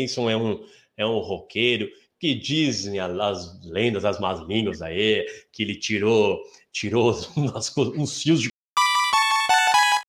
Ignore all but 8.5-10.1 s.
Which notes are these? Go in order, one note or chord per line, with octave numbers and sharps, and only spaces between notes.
B5 D6
A5 C#6
F#5 A5
G#5 B5